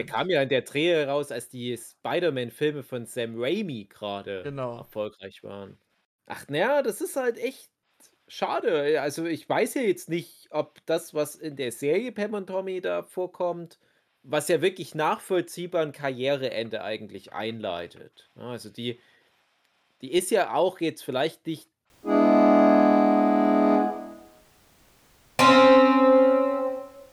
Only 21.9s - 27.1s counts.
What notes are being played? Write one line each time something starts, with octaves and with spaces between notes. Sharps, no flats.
G#3 B3 D4 E4 G#4
C4 C#4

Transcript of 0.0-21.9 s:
Der kam ja in der Drehe raus, als die Spider-Man-Filme von Sam Raimi gerade genau. erfolgreich waren. Ach, naja, das ist halt echt schade. Also ich weiß ja jetzt nicht, ob das, was in der Serie Pam und Tommy da vorkommt, was ja wirklich nachvollziehbar ein Karriereende eigentlich einleitet. Also die, die ist ja auch jetzt vielleicht nicht,